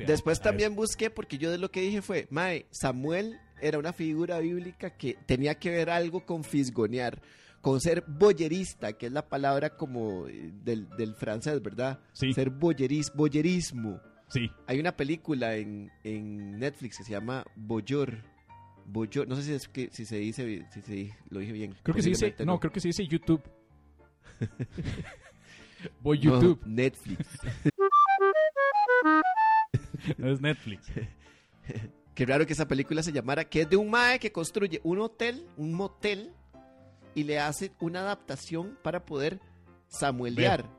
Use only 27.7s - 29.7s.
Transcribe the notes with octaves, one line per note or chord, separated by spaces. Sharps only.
G4
D6
G5
G4
D#5
C#5
G#5
B4
D#4
F#5
A5